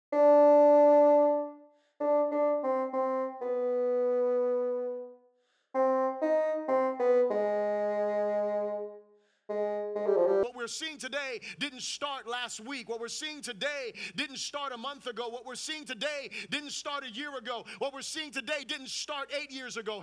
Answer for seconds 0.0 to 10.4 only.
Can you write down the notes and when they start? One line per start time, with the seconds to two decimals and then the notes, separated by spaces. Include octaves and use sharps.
0.13 D4
2.00 D4
2.31 D4
2.63 C4
2.93 C4
3.41 B3
5.74 C4
6.21 D#4
6.68 C4
6.99 B3
7.30 G#3
9.49 G#3
9.96 G#3
10.06 G3
10.17 F3
10.27 G3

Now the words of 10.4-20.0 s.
What we're seeing today didn't start last week. What we're seeing today didn't start a month ago. What we're seeing today didn't start a year ago. What we're seeing today didn't start eight years ago.